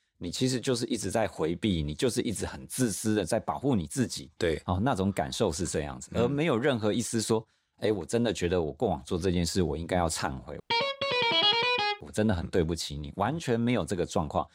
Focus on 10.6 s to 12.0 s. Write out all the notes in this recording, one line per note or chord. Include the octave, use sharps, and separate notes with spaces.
A#4
C#5
C#5
B4
A#4
E4
G#4
A#4
B4
G#4